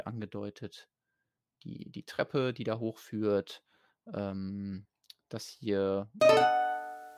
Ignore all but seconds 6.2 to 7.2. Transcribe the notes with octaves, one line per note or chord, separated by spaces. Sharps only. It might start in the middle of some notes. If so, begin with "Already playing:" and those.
D#5
A4
F#5